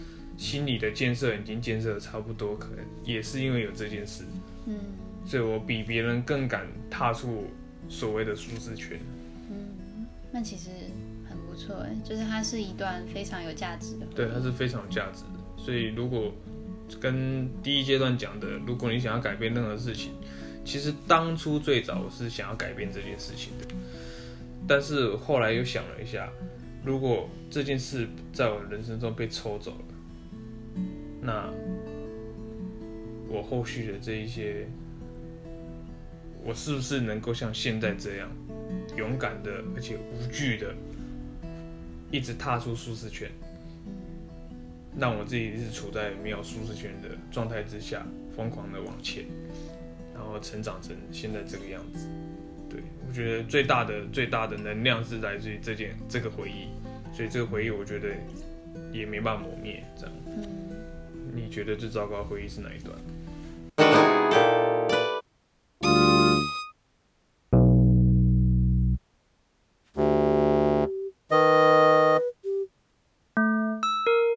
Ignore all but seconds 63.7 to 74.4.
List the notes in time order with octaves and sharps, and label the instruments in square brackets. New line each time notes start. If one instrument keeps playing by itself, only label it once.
[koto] D#3 G#3 D4 F#4 A4 B4
C3 G#3 B3 D#4 E4 G#4
A#2 G4 A4
B4 D5
[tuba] D2 [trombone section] G3 F4 [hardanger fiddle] D#6
[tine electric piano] B1
[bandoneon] D2 [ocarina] G4
[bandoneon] D#3 D#5 [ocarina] B4
[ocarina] G4
[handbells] A3
E6
A#4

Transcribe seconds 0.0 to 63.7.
心理的建设已经建设的差不多，可能也是因为有这件事。嗯所以我比别人更敢踏出所谓的舒适圈。嗯，那其实很不错哎，就是它是一段非常有价值的。对，它是非常有价值的。所以如果跟第一阶段讲的，如果你想要改变任何事情，其实当初最早我是想要改变这件事情的，但是后来又想了一下，如果这件事在我人生中被抽走了，那我后续的这一些，我是不是能够像现在这样勇敢的而且无惧的，一直踏出舒适圈？让我自己是处在没有舒适圈的状态之下，疯狂的往前，然后成长成现在这个样子。对我觉得最大的最大的能量是来自于这件这个回忆，所以这个回忆我觉得也没办法磨灭。这样，嗯，你觉得最糟糕的回忆是哪一段？